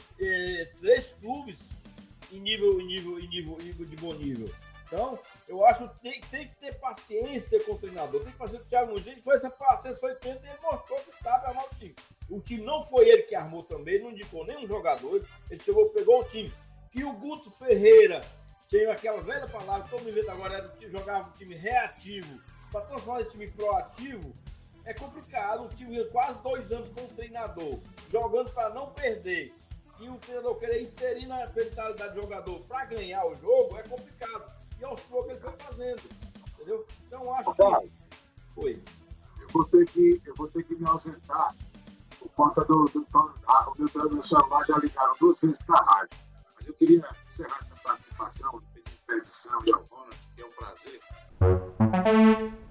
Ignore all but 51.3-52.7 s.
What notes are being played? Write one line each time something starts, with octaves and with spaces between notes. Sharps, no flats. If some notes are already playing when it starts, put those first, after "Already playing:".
F#2
A2
F#3
A3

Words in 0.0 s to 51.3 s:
é, três clubes em nível, em nível, em nível, em nível de bom nível. Então, eu acho que tem, tem, que ter paciência com o treinador. Tem que fazer o Thiago Nunes. Ele foi essa paciência, foi tempo e ele mostrou que sabe armar o time. O time não foi ele que armou também, não indicou nenhum jogador. Ele chegou, pegou o time. Que o Guto Ferreira tem aquela velha palavra, todo mundo agora, era que jogava um time reativo, para transformar esse time proativo, é complicado. O time quase dois anos com o treinador, jogando para não perder, e o treinador querer inserir na mentalidade do jogador para ganhar o jogo, é complicado. E aos poucos ele foi fazendo, entendeu? Então acho que. Foi. Eu vou ter que, eu vou ter que me ausentar por conta do. do, do ah, o meu, celular já ligaram duas vezes na rádio. Mas eu queria encerrar essa participação, pedir permissão de Alvona, que é um prazer,